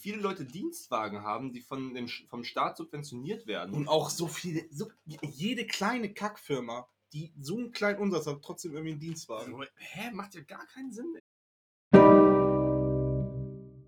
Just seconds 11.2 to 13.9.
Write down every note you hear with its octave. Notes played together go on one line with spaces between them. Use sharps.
C2 G3 D#4 G4 B4 D5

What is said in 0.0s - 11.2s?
viele Leute Dienstwagen haben, die von dem, vom Staat subventioniert werden. Und auch so viele, so, jede kleine Kackfirma, die so einen kleinen Umsatz hat, trotzdem irgendwie einen Dienstwagen. Hä? Macht ja gar keinen Sinn,